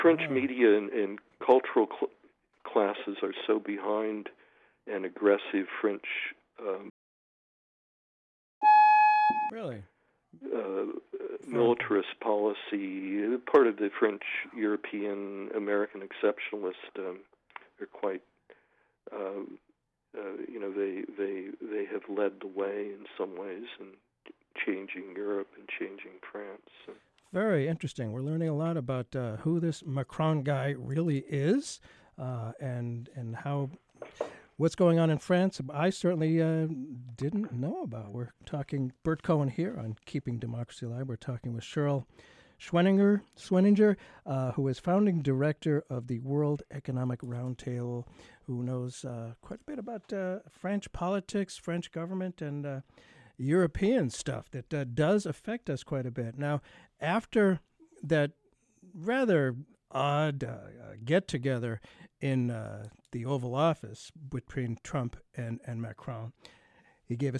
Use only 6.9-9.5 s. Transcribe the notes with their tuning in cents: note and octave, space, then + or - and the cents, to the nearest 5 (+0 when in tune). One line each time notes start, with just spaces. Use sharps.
G#5 +35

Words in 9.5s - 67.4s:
Really? uh, militarist policy, part of the French European American exceptionalist, um, are quite, um, uh, you know, they they they have led the way in some ways in changing Europe and changing France. So. Very interesting. We're learning a lot about uh, who this Macron guy really is, uh, and and how what's going on in France. I certainly uh, didn't know about. We're talking Bert Cohen here on Keeping Democracy Alive. We're talking with Sherle Schwenninger, Schwenninger, uh, who is founding director of the World Economic Roundtable, who knows uh, quite a bit about uh, French politics, French government, and uh, European stuff that uh, does affect us quite a bit. Now, after that rather odd uh, get together in uh, the Oval Office between Trump and, and Macron, he gave a